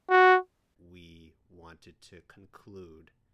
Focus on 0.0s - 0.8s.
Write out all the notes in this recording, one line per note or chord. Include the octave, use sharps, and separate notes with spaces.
F#4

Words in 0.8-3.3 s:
we wanted to conclude